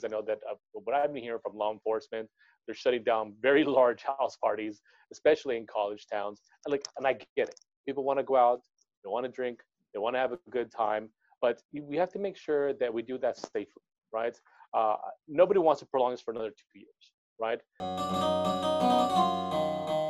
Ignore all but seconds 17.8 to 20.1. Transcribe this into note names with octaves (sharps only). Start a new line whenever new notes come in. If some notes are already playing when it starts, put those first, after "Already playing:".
Already playing: F#2
D4
F#2 D4
D#4
F#2 D4
D#4
F#2 B3
D#4
D4
F#4
F#2 F4
D#3
D#3